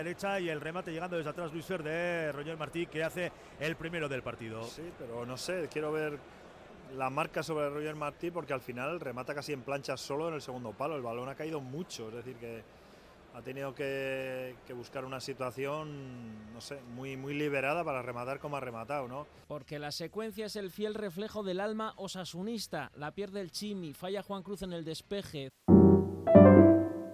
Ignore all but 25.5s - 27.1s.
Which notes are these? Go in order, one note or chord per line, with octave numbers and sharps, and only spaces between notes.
F#2 E3 G3
E5
G2 F#3 D5
C5
E4